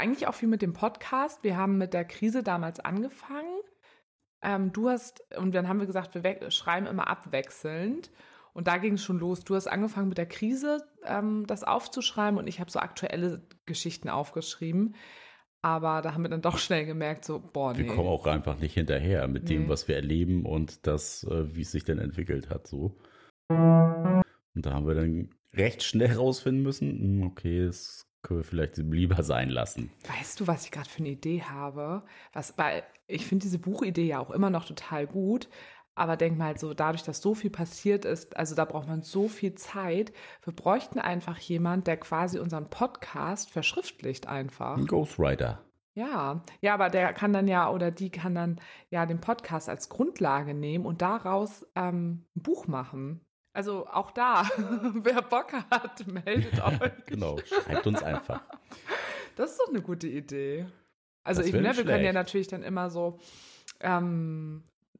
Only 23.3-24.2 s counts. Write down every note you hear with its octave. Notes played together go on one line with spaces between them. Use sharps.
E3
F#3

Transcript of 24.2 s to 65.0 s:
Und da haben wir dann recht schnell rausfinden müssen, hm, okay, das können wir vielleicht lieber sein lassen. Weißt du, was ich gerade für eine Idee habe? Was, weil ich finde diese Buchidee ja auch immer noch total gut. Aber denk mal so, dadurch, dass so viel passiert ist, also da braucht man so viel Zeit. Wir bräuchten einfach jemand, der quasi unseren Podcast verschriftlicht einfach. Ein Ghostwriter. Ja, ja, aber der kann dann ja oder die kann dann ja den Podcast als Grundlage nehmen und daraus ähm, ein Buch machen. Also auch da, wer Bock hat, meldet euch. genau, schreibt uns einfach. Das ist doch eine gute Idee. Also ich, ne, wir können ja natürlich dann immer so, ähm,